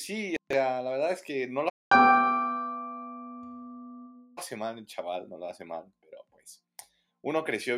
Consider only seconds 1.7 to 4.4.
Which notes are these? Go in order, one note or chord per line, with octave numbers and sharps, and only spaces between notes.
B3 G5 D6